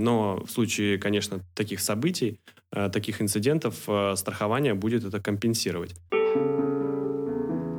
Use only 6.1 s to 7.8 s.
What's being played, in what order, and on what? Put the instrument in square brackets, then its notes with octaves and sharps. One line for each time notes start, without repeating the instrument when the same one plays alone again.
[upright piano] G3 [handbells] G4 A4
[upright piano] C#3
C#3
G3
G3
E2
E3